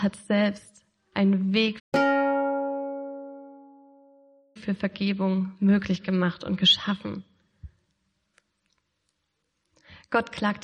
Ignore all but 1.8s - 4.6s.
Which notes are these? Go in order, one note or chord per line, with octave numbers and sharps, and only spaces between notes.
C#4 A#4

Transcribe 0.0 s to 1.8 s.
hat selbst einen Weg